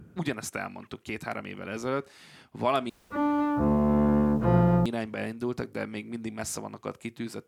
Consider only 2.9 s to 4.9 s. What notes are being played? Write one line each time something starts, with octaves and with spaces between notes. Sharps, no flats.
D4
D2
B1 F3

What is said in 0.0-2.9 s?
ugyanezt elmondtuk két-három évvel ezelőtt, valami